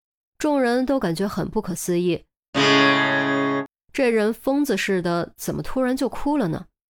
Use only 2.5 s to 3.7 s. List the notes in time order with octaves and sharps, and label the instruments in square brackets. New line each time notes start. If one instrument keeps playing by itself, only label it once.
[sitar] A2 C#3 G#3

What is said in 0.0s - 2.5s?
众人都感觉很不可思议，